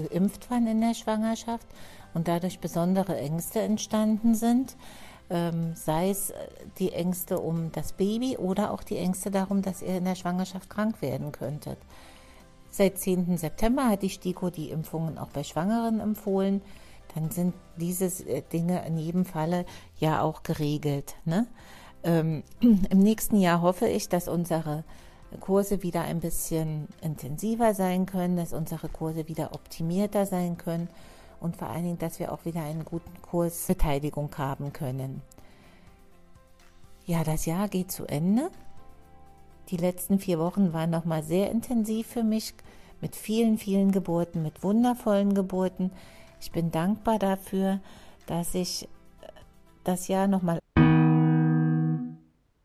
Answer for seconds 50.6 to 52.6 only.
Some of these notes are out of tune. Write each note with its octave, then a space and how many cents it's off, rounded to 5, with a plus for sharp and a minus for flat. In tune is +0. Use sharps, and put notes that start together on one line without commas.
D#3 +35 B3 +0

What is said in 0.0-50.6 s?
geimpft waren in der Schwangerschaft und dadurch besondere Ängste entstanden sind. Ähm, sei es die Ängste um das Baby oder auch die Ängste darum, dass ihr in der Schwangerschaft krank werden könntet. Seit 10. September hat die STIKO die Impfungen auch bei Schwangeren empfohlen. Dann sind diese äh, Dinge in jedem Falle ja auch geregelt. Ne? Ähm, Im nächsten Jahr hoffe ich, dass unsere Kurse wieder ein bisschen intensiver sein können, dass unsere Kurse wieder optimierter sein können und vor allen Dingen, dass wir auch wieder einen guten Kurs Beteiligung haben können. Ja, das Jahr geht zu Ende. Die letzten vier Wochen waren nochmal sehr intensiv für mich mit vielen, vielen Geburten, mit wundervollen Geburten. Ich bin dankbar dafür, dass ich äh, das Jahr nochmal